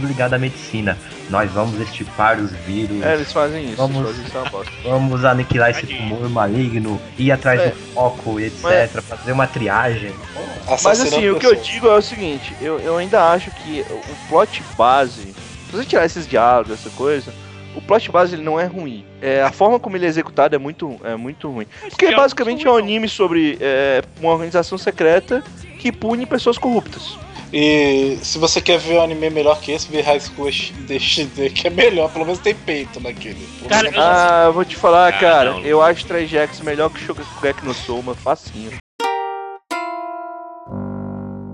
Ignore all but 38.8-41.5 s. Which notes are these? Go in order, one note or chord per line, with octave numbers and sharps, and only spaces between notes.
G4 A#4
E4 F4 F5
G1